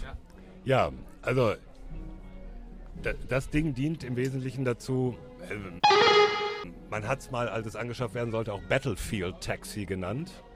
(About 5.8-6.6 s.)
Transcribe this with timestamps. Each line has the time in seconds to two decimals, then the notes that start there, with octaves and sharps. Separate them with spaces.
5.84 G#5
5.90 G4
5.96 G#4
6.02 A#4
6.08 G#4